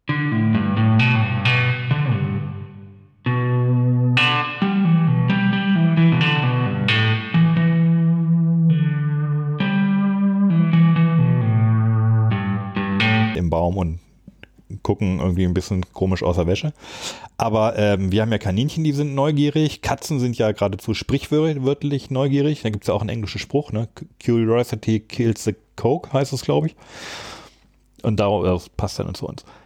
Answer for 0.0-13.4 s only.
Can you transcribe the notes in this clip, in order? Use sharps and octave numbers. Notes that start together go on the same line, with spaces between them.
D3
A2
G2
A2
B2
A2
G2
B2
D3
G2
B2
D3
G3
E3
B2
G3
G3
E3
E3
B2
D3
B2
G2
A2
E3
E3
D3
G3
E3
E3
E3
B2
A2
G2
G2
A2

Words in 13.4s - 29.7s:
im Baum und gucken irgendwie ein bisschen komisch aus der Wäsche. Aber ähm, wir haben ja Kaninchen, die sind neugierig. Katzen sind ja geradezu sprichwörtlich neugierig. Da gibt es ja auch einen englischen Spruch, ne? Curiosity kills the Coke, heißt es, glaube ich. Und das passt dann zu uns.